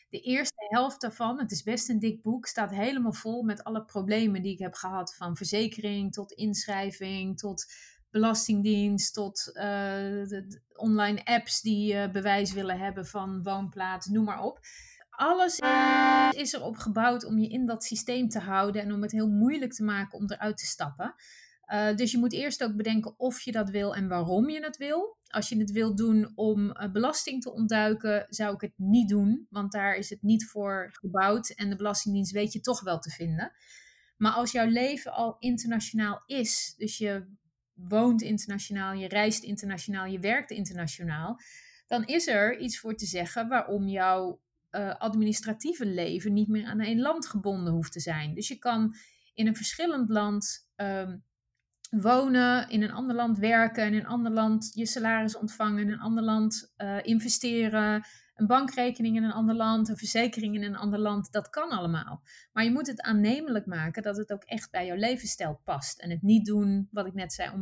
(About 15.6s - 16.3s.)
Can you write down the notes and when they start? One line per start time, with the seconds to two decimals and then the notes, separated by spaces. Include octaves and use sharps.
15.62 C4 D4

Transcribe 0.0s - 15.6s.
De eerste helft daarvan, het is best een dik boek, staat helemaal vol met alle problemen die ik heb gehad. Van verzekering tot inschrijving, tot belastingdienst, tot uh, de, online apps die uh, bewijs willen hebben van woonplaats, noem maar op. Alles